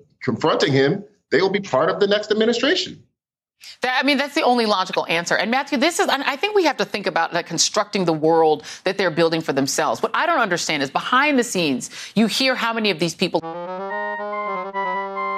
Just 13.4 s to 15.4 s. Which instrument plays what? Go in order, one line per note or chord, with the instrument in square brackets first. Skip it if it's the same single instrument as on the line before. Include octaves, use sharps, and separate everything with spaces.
[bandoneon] E3
F3
F#3
G3
[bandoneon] G#3 [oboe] A#5
[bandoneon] G#3
[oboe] C6
[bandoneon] G3
F#3
G3
[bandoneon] G3 [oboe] B5
[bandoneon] F#3
G3
[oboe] C6